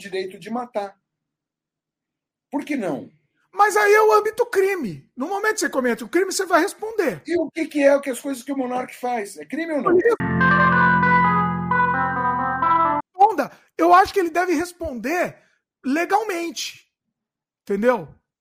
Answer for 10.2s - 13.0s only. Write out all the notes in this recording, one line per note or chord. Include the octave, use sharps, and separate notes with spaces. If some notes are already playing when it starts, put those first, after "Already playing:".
Already playing: F2 C3 F3 A3
C5
D5
C5
B4
B4
G#4
B4
C4
B3
C4
E4
D4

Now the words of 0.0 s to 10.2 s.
direito de matar. Por que não? Mas aí é o âmbito crime. No momento que você comete o crime, você vai responder. E o que, que é o que as coisas que o monarca faz? É crime ou não?